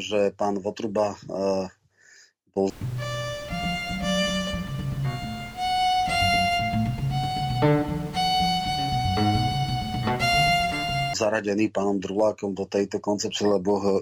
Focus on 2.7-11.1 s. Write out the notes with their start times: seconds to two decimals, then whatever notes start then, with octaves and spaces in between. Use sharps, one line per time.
2.81 B2
2.99 D5
3.50 F3 F5
3.63 F3
3.89 F#3
4.02 F#3 D5
4.27 F#3
4.53 F3
4.67 C#3
4.79 C#3
4.92 C#3
5.04 B2 F5
5.22 A2
5.56 F#5
6.07 F2 F5
6.21 F#2
6.34 F#2
6.59 A2
6.73 A2
6.85 B2
6.98 C#3
7.11 C#3 F#5
7.23 D3
7.36 C#3
7.50 B2
7.62 D3
7.88 F3
8.14 F3 F#5
8.40 F3
8.66 D3 F#5
8.78 C#3
8.92 B2
9.04 F#2
9.17 G#2
9.35 B2
9.51 C#3
9.68 B2
9.81 A2
9.94 B2
10.03 A2
10.07 B2
10.20 B2 F5
10.33 D3
10.46 F3
10.59 F3
10.71 D3 F5
10.89 C#3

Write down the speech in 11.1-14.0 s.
zaradený pánom Drulákom do tejto koncepcie, lebo